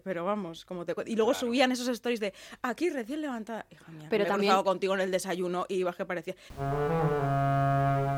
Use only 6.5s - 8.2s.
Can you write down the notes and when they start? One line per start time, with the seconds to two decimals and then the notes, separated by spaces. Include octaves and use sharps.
6.57 C#3
6.73 D3
6.89 E3
7.04 D3
7.20 C#3